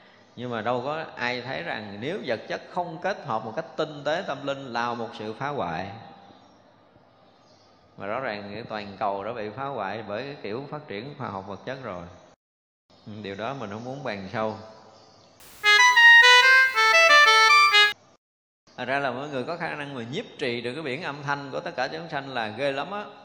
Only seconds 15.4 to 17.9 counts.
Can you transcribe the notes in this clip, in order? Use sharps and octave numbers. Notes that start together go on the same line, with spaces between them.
G#4
B5
A#5
B4
C5
A4
E5
D5
A4
D6
G#4